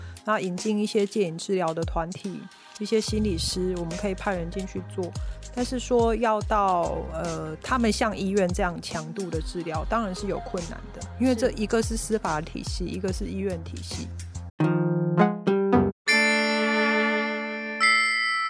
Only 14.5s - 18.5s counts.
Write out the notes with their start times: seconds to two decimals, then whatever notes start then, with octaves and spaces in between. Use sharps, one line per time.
14.60 D#3 F3
15.18 F3 G#3 F#5
15.47 G3
15.73 C#2 F#2 B3
16.08 A3 D4 A6 C7 D7
17.81 E6 B6 C7